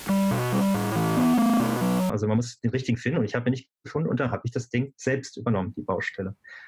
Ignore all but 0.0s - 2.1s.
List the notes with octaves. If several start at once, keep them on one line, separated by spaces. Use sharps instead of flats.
G3
B2
G3
A2
E3
B3
A3
B2
F#3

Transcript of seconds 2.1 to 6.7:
Also man muss den richtigen finden und ich habe ihn nicht gefunden und dann habe ich das Ding selbst übernommen, die Baustelle.